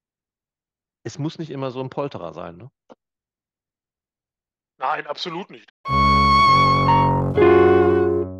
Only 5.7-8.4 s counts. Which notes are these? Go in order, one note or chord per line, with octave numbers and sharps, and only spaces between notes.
C#2 C#6
F#1
A#5
F#2 F4 F#4 G#4